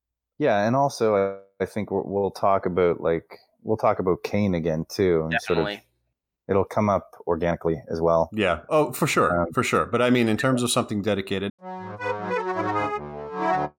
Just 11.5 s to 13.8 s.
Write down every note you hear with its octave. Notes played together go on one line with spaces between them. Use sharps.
F#3
G#2
G#2 B4
F#3
B4
F#3 A4
F#4
G#2 E4
F#4
D2 G#4
D2
D3
F#3
E4
D2 F#4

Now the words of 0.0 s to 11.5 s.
yeah, and also I, I think we'll, we'll talk about like we'll talk about Kane again too, and sort of it'll come up organically as well. Yeah. Oh, for sure, Um, for sure. But I mean, in terms of something dedicated,